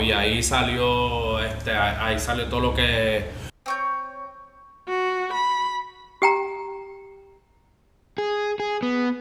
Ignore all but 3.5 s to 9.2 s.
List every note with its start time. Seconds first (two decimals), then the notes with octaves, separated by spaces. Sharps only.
3.66 C4 C#5 G6
4.88 F#4
5.33 B5
6.22 G4 G5 A#5
8.18 G#4
8.60 G#4
8.83 B3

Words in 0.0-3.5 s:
Y ahí salió, este, ahí todo lo que